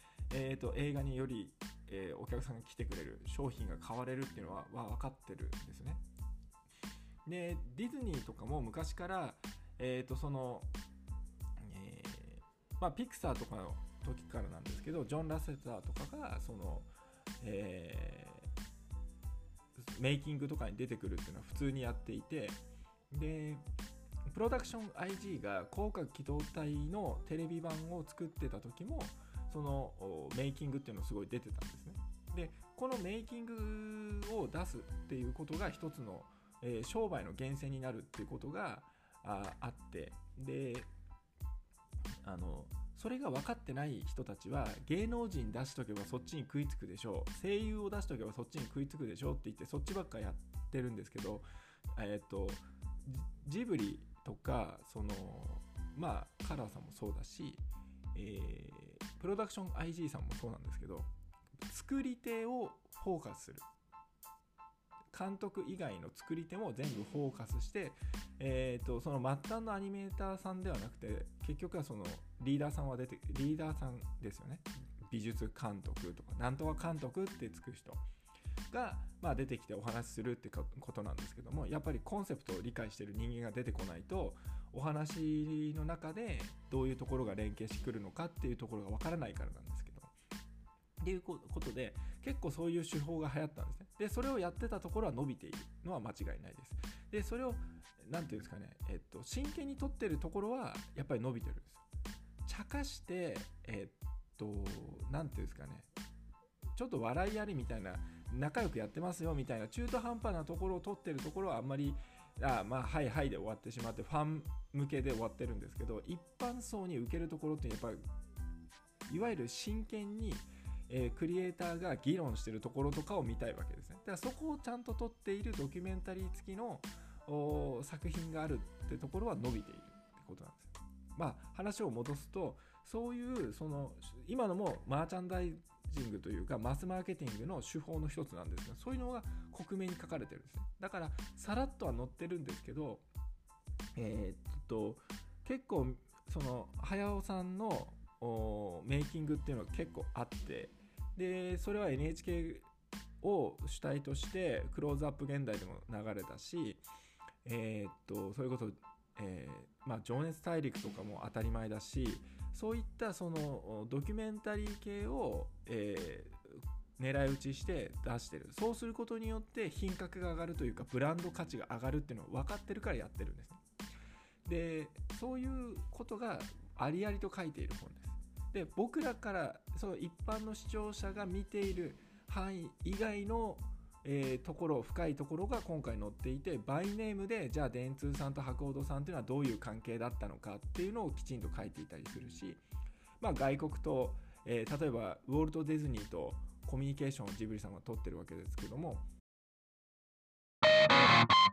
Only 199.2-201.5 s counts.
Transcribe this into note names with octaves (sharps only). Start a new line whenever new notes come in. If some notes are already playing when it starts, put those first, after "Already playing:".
D2 D#5
B3 C#4
D#2 A#2
G2 C6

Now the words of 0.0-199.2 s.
えーと、映画により、えー、お客さんが来てくれる商品が買われるっていうのはは分かってるんですね。でディズニーとかも昔から、えーとその、えーまあ、ピクサーとかの時からなんですけどジョン・ラセターとかがその、えー、メイキングとかに出てくるっていうのは普通にやっていてで プロダクション IG が広角機動隊のテレビ版を作ってた時も そのメイキングっていうのすごい出てたんですね。でこのメイキングを出すっていうことが一つの、えー、商売の源泉になるっていうことがああってであのそれが分かってない人たちは芸能人出しとけばそっちに食いつくでしょう声優を出しとけばそっちに食いつくでしょうって言ってそっちばっかやってるんですけどえっ、ー、とジブリとかそのまあカラーさんもそうだし、えー、プロダクション IG さんもそうなんですけど 作り手をフォーカスする。監督以外の作り手も全部フォーカスして、えーと、その末端のアニメーターさんではなくて結局はそのリーダーさんは出てリーダーさんですよね。美術監督とかなんとか監督ってつく人が、まあ、出てきてお話しするってことなんですけどもやっぱりコンセプトを理解してる人間が出てこないとお話の中でどういうところが連携してくるのかっていうところがわからないからなんですけど。っていうことで結構そういう手法が流行ったんですね。でそれをやってたところは伸びているのは間違いないです。でそれを何て言うんですかね、えっと、真剣にとってるところはやっぱり伸びてるんですよ。茶化してえっと何て言うんですかねちょっと笑いありみたいな仲良くやってますよみたいな中途半端なところを取ってるところはあんまりあまあはいはいで終わってしまってファン向けで終わってるんですけど一般層に受けるところってやっぱりいわゆる真剣に、えー、クリエイターが議論してるところとかを見たいわけですね。だからそこをちゃんと撮っているドキュメンタリー付きの作品があるってところは伸びているってことなんですまあ話を戻すとそういうその今のもマーチャンダイジングというかマスマーケティングの手法の一つなんですがそういうのが克明に書かれてるんですね。だからさらっとは載ってるんですけどえー、っと結構その早尾さんのメイキングっていうのが結構あって でそれは NHK を主体としてクローズアップ現代でも流れたしえー、っとそれこそえー、まあ、情熱大陸とかも当たり前だしそういったそのドキュメンタリー系を、えー、狙い撃ちして出してる。そうすることによって品格が上がるというかブランド価値が上がるっていうのを分かってるからやってるんです。でそういうことがありありと書いている本です。で僕らからその一般の視聴者が見ている範囲以外のえー、ところ深いところが今回載っていてバイネームでじゃあ電通さんと博報堂さんというのはどういう関係だったのかっていうのをきちんと書いていたりするし、まあ、外国と、えー、例えばウォルト・ディズニーとコミュニケーションをジブリさんが取ってるわけですけども